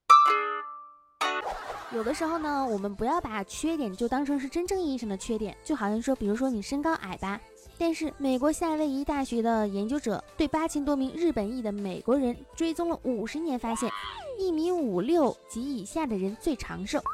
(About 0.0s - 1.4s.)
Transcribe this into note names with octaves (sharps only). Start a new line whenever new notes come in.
D6 E6
D4 F4 G#4
A3 D4 F#4 C#6 D#6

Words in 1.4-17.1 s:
有的时候呢，我们不要把缺点就当成是真正意义上的缺点，就好像说，比如说你身高矮吧。但是美国夏威夷大学的研究者对八千多名日本裔的美国人追踪了五十年，发现。一米五六及以下的人最长寿。